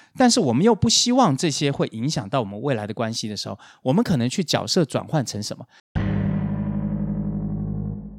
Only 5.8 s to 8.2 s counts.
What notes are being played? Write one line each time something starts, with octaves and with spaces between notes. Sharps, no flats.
G#1 G#2 G3 G#3